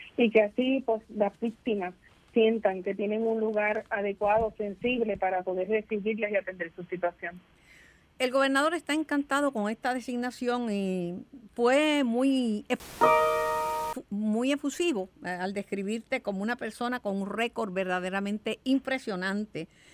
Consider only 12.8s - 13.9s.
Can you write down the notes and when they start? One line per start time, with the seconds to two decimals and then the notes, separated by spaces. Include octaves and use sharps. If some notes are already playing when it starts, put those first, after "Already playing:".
13.01 A#4 D#5 D6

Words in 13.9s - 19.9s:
muy efusivo eh, al describirte como una persona con un récord verdaderamente impresionante,